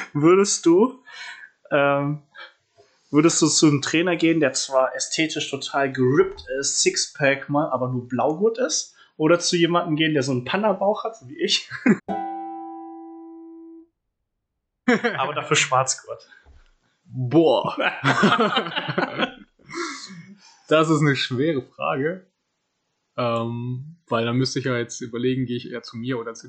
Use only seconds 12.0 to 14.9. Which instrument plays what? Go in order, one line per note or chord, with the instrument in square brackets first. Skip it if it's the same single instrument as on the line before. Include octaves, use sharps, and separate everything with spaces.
[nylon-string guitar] E4 E5 F#5 G5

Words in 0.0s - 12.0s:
würdest du ähm, würdest du zu einem Trainer gehen, der zwar ästhetisch total gerippt ist, Sixpack mal, aber nur Blaugurt ist? Oder zu jemandem gehen, der so einen Panda-Bauch hat, so wie ich,